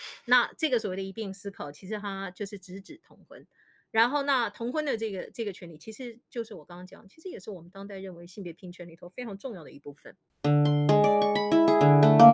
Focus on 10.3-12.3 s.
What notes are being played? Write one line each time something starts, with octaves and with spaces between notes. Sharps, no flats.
D3
C6
G#3
D5
C#6
B5
E4
G#4
D3
A3
A#3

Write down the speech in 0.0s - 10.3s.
那这个所谓的一并思考，其实他就是直指同婚。然后那同婚的这个这个权利，其实就是我刚刚讲，其实也是我们当代认为性别平权里头非常重要的一部分。